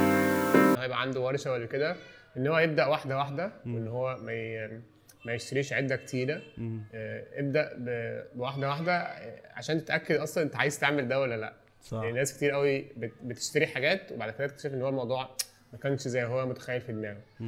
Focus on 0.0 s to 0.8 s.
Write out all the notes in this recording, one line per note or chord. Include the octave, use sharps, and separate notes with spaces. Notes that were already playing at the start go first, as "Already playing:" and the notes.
Already playing: G2 D#3 G3 C4
D#3 G3 C4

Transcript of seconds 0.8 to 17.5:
هو يبقى عنده ورشة ولا كده إن هو يبدأ واحدة واحدة وإن هو ما. ما يشتريش عده كتيره آه، ابدأ ب- بواحدة واحدة آه، عشان تتأكد أصلا أنت عايز تعمل ده ولا لأ. صح. يعني ناس كتير قوي بت- بتشتري حاجات وبعد كده تكتشف إن هو الموضوع ما كانش زي هو متخيل في دماغه.